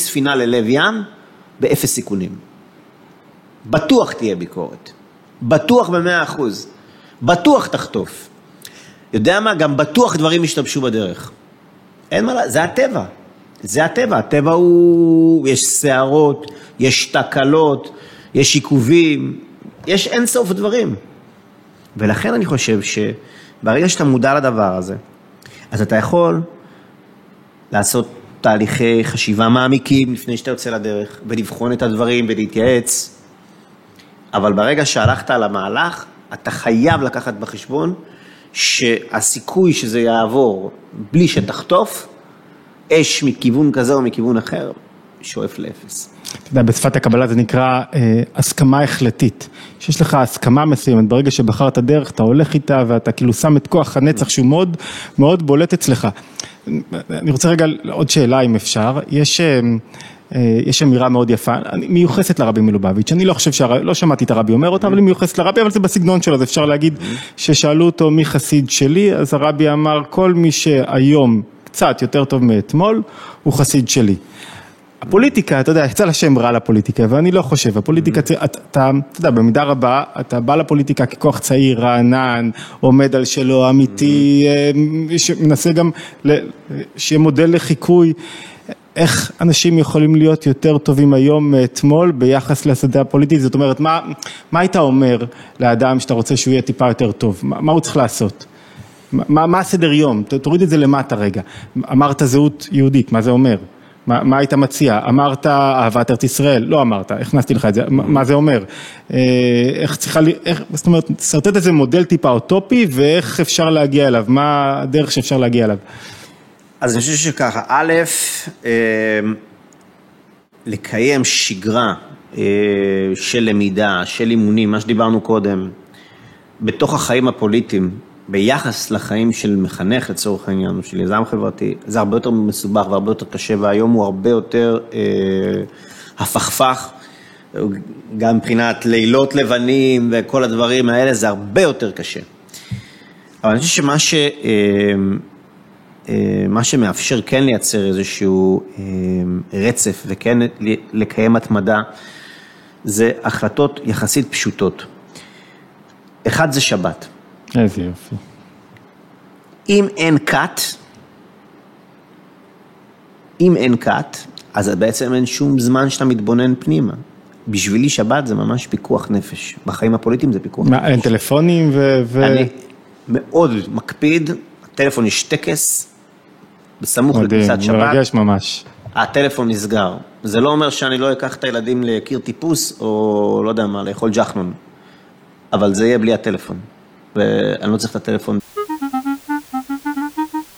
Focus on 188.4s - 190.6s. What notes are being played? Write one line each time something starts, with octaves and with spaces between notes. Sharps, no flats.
G#4
D#4
C#4
C4
C#4
D4
C4
C#4
D4
C#4
D4
D#4
D#4